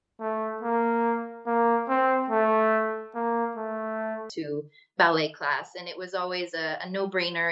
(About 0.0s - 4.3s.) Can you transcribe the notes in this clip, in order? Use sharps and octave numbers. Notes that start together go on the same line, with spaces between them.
A3
A#3
A#3
C4
A3
A#3
A3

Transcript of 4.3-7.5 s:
to ballet class, and it was always a, a no brainer.